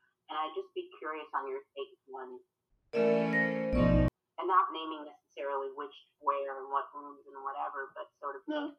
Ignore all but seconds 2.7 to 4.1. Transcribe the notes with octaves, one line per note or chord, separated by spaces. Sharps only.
E3 A3 C#4 A#4 D5 E5
C5 A#6
A#1 G#2 B2 F3 B3 D#4 D5 C#6